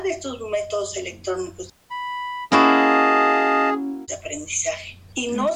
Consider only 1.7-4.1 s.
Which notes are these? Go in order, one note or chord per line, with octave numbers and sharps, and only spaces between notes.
B5
A#3 C#4 E4 F#4 G#4 D#5 F5 A5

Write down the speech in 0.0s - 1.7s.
de estos métodos electrónicos